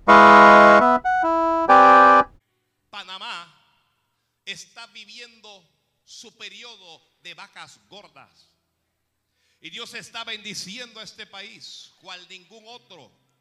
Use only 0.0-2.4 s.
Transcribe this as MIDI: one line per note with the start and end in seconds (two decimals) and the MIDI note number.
0.08 0.79 56
0.08 0.79 64
0.08 0.79 71
0.08 0.79 75
0.08 0.79 77
0.08 0.79 85
0.80 0.96 59
0.80 0.96 71
0.80 0.96 76
1.05 1.23 78
1.23 1.65 64
1.69 2.20 60
1.69 2.20 67
1.69 2.20 71
1.69 2.20 74
1.69 2.20 79
1.69 2.20 80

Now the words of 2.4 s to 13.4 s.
Panamá está viviendo su periodo de vacas gordas. Y Dios está bendiciendo a este país, cual ningún otro